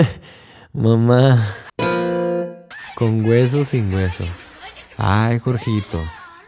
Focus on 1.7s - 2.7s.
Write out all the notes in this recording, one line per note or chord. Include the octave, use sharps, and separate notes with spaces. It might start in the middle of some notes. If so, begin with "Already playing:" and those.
F3 A#3 B4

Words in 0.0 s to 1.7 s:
Mamá,